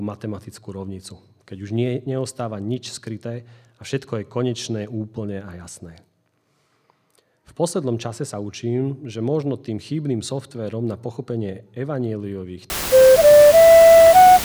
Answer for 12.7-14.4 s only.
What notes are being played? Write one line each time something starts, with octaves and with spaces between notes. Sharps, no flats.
C5
E5
D5
E5
F#5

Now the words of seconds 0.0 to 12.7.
matematickú rovnicu, keď už nie, neostáva nič skryté a všetko je konečné, úplne a jasné. V poslednom čase sa učím, že možno tým chýbným softverom na pochopenie evanieliových